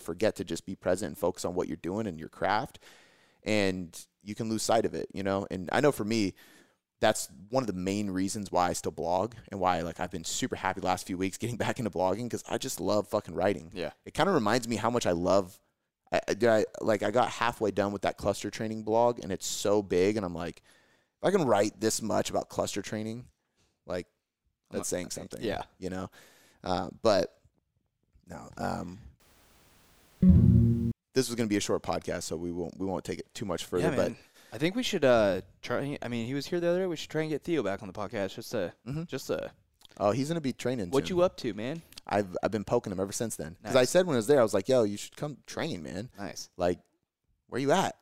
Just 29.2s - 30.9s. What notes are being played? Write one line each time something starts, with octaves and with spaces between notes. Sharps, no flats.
F#3
E2
A#2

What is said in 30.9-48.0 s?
this was going to be a short podcast so we won't we won't take it too much further yeah, but. I think we should uh try. I mean, he was here the other day. We should try and get Theo back on the podcast. Just to, Mhm. just to, oh, he's going to be training what soon. you up to, man? I've I've been poking him ever since then. Because I said when I was there, I was like, "Yo, you should come train, man. Nice. Like, where are you at?